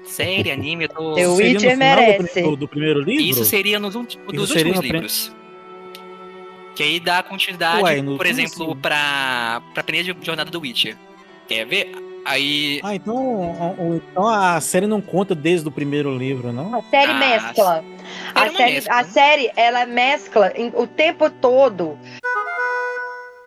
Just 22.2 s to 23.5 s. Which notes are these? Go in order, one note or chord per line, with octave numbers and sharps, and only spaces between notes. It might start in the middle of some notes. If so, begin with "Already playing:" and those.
B4
G#4
F5
B4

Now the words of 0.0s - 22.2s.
Série, anime, eu tô. Eu- Isso seria merece. Do, do primeiro livro? Isso seria nos últimos, dos seria últimos no pre- livros. Que aí dá continuidade, Ué, por exemplo, sim. pra, pra primeira jornada do Witcher. Quer ver? Aí. Ah, então, o- o- então a série não conta desde o primeiro livro, não? A série Ah, mescla. A série, mescla, a série, ela mescla o tempo todo